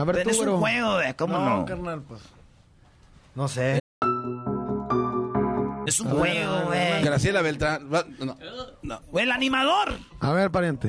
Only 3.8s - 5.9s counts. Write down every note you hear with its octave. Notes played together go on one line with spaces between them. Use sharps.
B2 E6
B2
C#2
C#2
B2 D6
B2
C#2
C#2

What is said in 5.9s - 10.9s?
Es un A juego, güey. Graciela Beltrán. No, no. El animador. A ver, pariente.